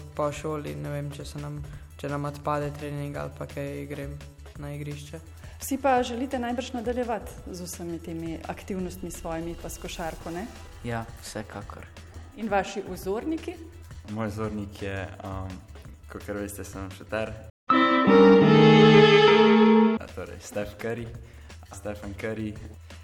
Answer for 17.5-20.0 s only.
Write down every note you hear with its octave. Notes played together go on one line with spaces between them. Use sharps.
C4 E4 D5 E6
G3 C#4 D4 A#4
D#3 A3 G#4 A4
A3 A#4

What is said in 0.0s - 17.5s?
po šoli, ne vem, če, nam, če nam odpade trening ali pa kaj grem na igrišče. Vsi pa želite najbrž nadaljevati z vsemi temi aktivnostmi svojimi, pa s košarko, ne? Ja, vsekakor. In vaši vzorniki? Moj vzornik je, um, kot veste, sem šuter,